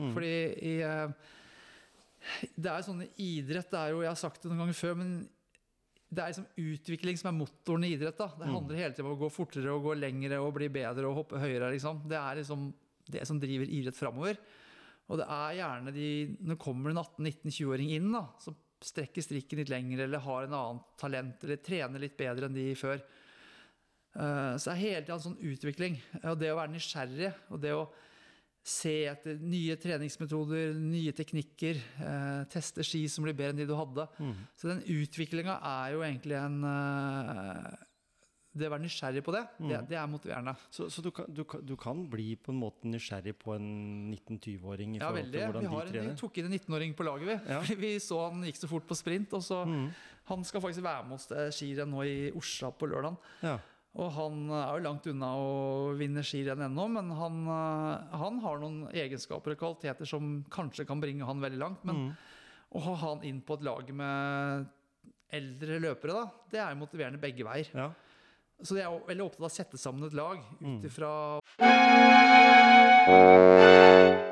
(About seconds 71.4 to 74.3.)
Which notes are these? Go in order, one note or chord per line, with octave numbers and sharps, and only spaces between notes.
A#3 C4 F#5 G#5
F#2
G#4 F#5 A5